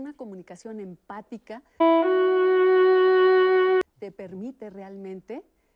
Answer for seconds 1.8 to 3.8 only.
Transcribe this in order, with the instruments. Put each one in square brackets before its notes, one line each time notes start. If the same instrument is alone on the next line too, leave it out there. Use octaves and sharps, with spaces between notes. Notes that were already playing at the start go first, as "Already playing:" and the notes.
Already playing: [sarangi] E4
F#4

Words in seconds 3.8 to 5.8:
te permite realmente